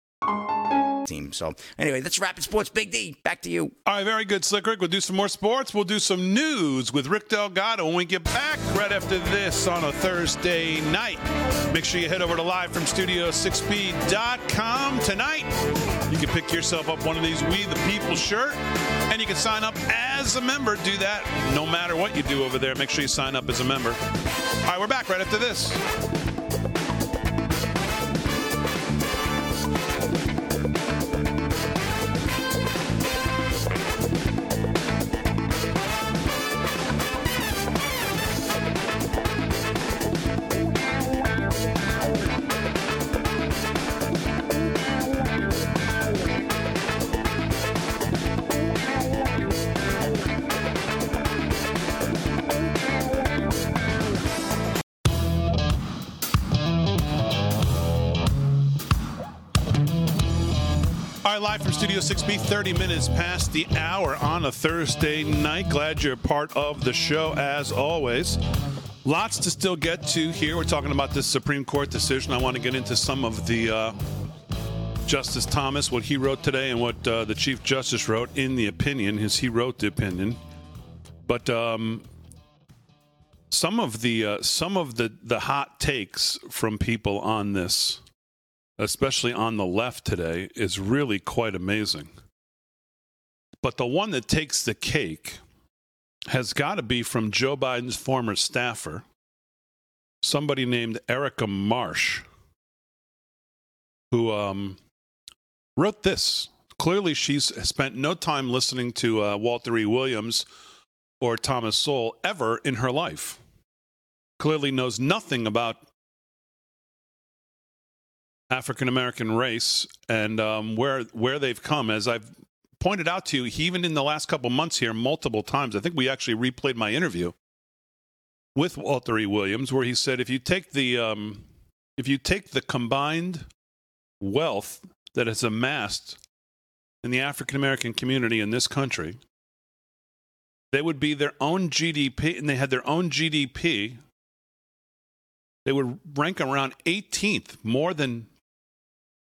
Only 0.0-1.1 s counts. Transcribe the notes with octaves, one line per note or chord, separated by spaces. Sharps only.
C#6
G#3 C6
A5
A5
C#4 G#5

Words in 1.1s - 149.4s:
team. So anyway, that's Rapid Sports. Big D, back to you. All right, very good, Slick Rick. We'll do some more sports. We'll do some news with Rick Delgado when we get back right after this on a Thursday night. Make sure you head over to live from studio 6p.com tonight. You can pick yourself up one of these We the People shirt, and you can sign up as a member. Do that no matter what you do over there. Make sure you sign up as a member. All right, we're back right after this. Live from Studio 6B, 30 minutes past the hour on a Thursday night. Glad you're part of the show as always. Lots to still get to here. We're talking about this Supreme Court decision. I want to get into some of the uh, Justice Thomas, what he wrote today, and what uh, the Chief Justice wrote in the opinion, as he wrote the opinion. But um, some of the uh, some of the the hot takes from people on this especially on the left today, is really quite amazing. But the one that takes the cake has got to be from Joe Biden's former staffer, somebody named Erica Marsh, who um, wrote this. Clearly, she's spent no time listening to uh, Walter E. Williams or Thomas Sowell ever in her life. Clearly knows nothing about African American race and um, where where they've come. As I've pointed out to you, even in the last couple months here, multiple times. I think we actually replayed my interview with Walter E. Williams, where he said, if you take the um, if you take the combined wealth that is amassed in the African American community in this country, they would be their own GDP, and they had their own GDP. They would rank around 18th, more than